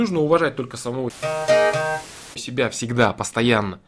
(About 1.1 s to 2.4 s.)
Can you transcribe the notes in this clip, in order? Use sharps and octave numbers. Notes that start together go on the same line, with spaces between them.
D#3
A#3 D#4 G#4
D#3